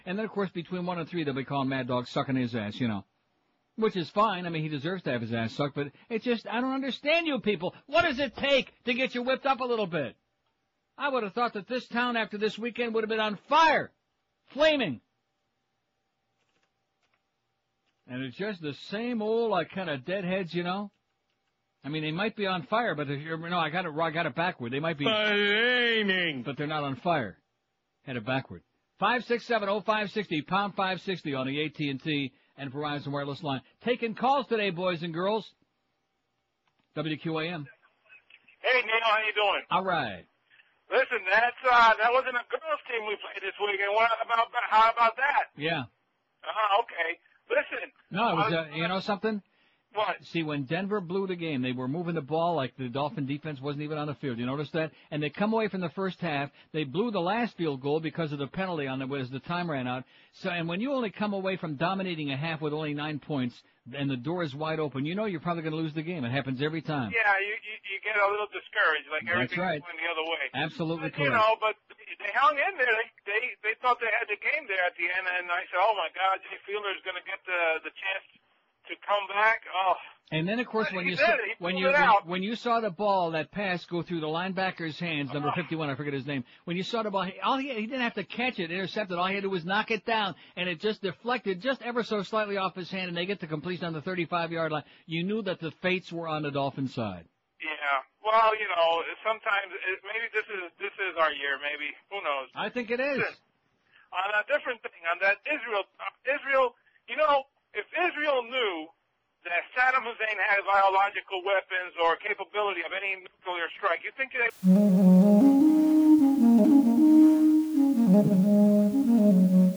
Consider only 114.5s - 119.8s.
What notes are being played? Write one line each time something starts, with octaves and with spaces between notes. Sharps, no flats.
F#3
G#3
F#3
G#3
F#3
G#3
C#4
D#4
C#4
A#3
G#3
D#4
C#4
A#3
D#4
C#4
A#3
F#3
G#3
D#3
G#3
F#3
G#3
C#4
A#3
G#3
F#3
F#3